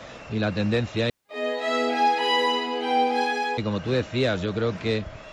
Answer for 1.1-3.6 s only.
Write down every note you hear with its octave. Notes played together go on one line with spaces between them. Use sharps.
B3 E4 G#4 D#5
E5
G#5
B5
G5
G#5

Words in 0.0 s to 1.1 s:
y la tendencia.